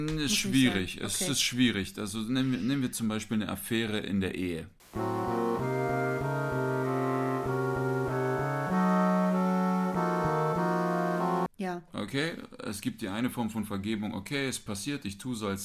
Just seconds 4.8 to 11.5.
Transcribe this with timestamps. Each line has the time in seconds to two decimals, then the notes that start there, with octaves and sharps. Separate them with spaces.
4.96 A2 F#3 C4 F#4
5.28 A#2
5.58 C3 A#3 D#4 A#4 F5
5.89 C3
6.20 C#3 A3 D#4 A#4
6.52 C3
6.83 C#4 F4 A4 D#5
7.46 C3 C#4 F#4 A#4
7.76 C3
8.07 C3 D#4 A4 C#5 F#5
8.39 C#3
8.70 F#3 D#4 F#4 A4 D#5
9.32 C#4 F#4 A4
9.94 F3 A#3 D#4 F#4 A4
10.25 D#3
10.56 F3 A#3 D#4 F#4
11.18 F#3 A3 C4 F#4